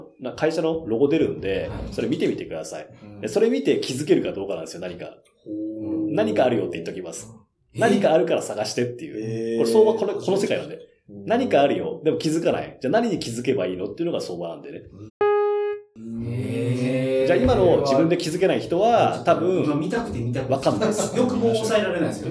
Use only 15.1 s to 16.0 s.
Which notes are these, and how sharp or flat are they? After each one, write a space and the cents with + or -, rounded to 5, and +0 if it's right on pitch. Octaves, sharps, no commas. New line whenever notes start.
G#4 -10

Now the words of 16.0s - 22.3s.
へーじゃあ今の自分で気づけない人は、多今分、見たくて見たくて。わかんないですよくもう抑えられないですよ。